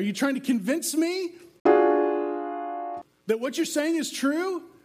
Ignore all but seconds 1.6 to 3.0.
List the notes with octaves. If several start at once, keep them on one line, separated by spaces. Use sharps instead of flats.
D4 F4 F#4 G#4